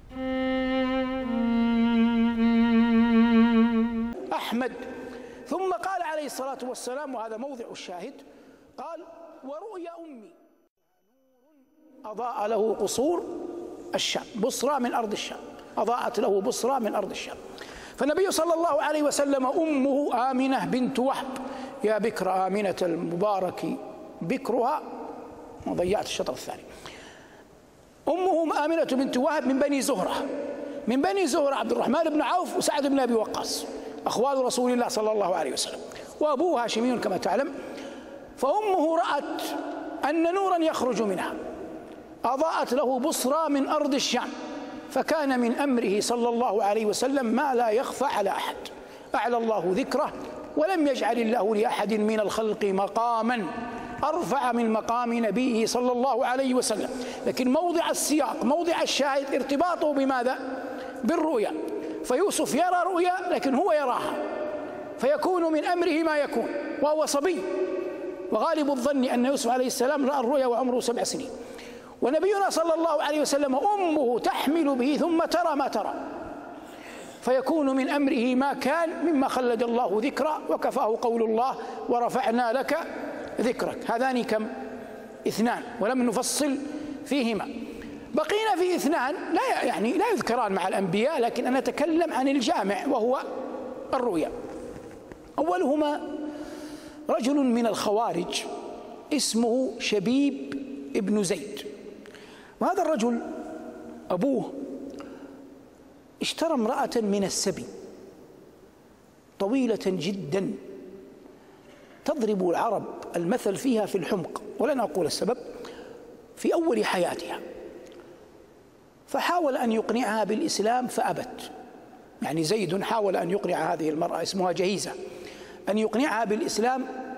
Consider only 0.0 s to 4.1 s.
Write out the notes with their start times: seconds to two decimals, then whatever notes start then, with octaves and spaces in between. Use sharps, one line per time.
0.15 C4
1.27 A#3
2.39 A#3